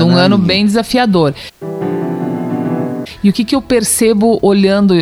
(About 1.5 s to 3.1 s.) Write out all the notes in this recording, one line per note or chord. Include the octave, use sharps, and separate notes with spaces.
E3 G3
D3 F3
C3 E3
B2 D3
C3
B2 D3
C3 E3
B2 D3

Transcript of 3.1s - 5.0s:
E o que, que eu percebo olhando